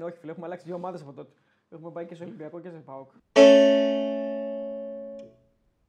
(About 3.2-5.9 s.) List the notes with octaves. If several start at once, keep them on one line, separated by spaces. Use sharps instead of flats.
A3 C#4 A4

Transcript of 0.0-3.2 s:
Όχι, φίλε, έχουμε αλλάξει δύο ομάδες από τότε. Έχουμε πάει και σε Ολυμπιακό και σε Πάοκ.